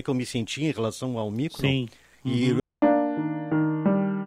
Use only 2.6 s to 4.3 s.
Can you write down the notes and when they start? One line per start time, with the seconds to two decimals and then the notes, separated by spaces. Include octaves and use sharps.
2.82 A#3 D4
3.17 D#3
3.51 D#3
3.85 G3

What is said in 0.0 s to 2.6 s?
é que eu me sentia em relação ao micro. Sim. E uhum.